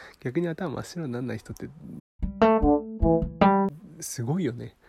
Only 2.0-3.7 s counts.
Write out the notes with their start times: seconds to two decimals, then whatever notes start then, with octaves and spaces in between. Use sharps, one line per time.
2.22 G3
2.41 A3
2.61 D3 A3
3.02 E3 A3
3.22 E3
3.41 G3